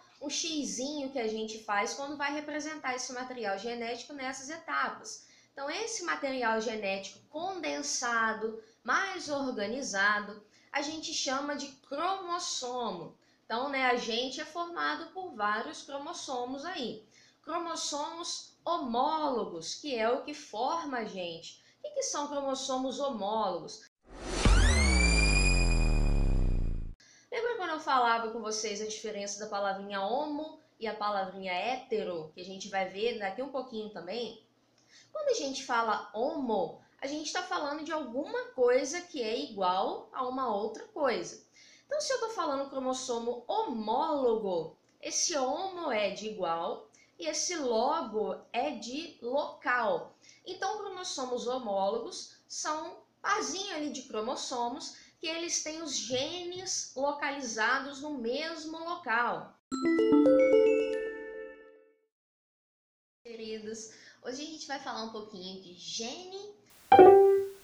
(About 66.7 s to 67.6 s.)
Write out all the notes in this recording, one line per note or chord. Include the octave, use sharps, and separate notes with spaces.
G5
F#4
G4